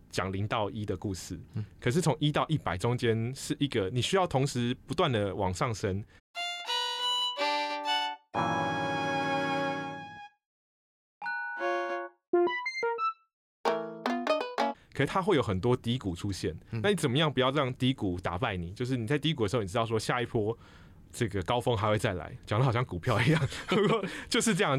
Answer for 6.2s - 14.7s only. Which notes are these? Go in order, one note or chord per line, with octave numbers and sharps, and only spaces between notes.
F5
B4 A#5
B5
D4 G4
F#5 A5
G2 A#2 D#3 E3 F#3 C#4 G#5
G#5 A#5 F#6
F4 C#5
F4
B5
C7
A#4
E6
E3 A3 A#4
B3 F4
D4 D#5
B4
A#3 C#4 E4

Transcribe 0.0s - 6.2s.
讲零到一的故事，可是从一到一百中间是一个你需要同时不断的往上升，